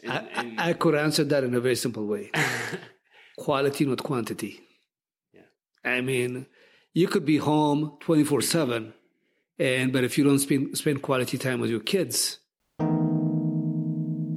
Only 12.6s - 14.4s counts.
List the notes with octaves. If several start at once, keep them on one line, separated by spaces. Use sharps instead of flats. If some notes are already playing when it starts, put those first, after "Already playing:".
D#3 E3 A3 B3 D#4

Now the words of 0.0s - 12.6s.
And, I, and... I, could answer that in a very simple way. Quality, not quantity. Yeah. I mean, you could be home 24 seven and, but if you don't spend, spend quality time with your kids,